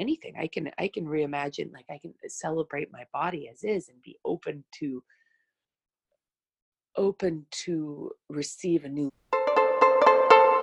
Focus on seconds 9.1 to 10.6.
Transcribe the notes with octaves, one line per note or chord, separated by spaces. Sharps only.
A4 C5
D5
A4 C5
A4 C5
D5
A4 C5
A4 C5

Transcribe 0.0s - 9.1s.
anything. I can i can reimagine like i can uh, celebrate my body as is and be open to open to receive a new